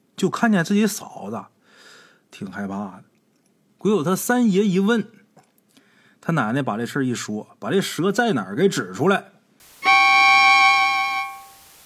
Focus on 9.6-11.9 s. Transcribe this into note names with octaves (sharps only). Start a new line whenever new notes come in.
G5 C#6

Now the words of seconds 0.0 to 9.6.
就看见自己嫂子挺害怕的。鬼友他三爷一问，他奶奶把这事一说，把这蛇在哪儿给指出来。